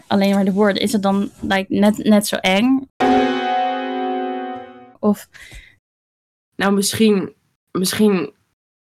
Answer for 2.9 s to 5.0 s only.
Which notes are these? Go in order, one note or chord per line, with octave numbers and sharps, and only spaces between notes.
B3 C4 F#4 G#4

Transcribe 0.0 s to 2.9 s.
alleen maar de woorden, is het dan like, net, net zo eng?